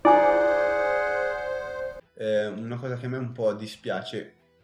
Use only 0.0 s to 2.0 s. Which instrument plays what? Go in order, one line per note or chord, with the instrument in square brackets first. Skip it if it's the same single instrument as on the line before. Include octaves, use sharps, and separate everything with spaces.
[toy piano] E4 G#5 D6 [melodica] G#4 F#5 [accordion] C5 [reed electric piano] D5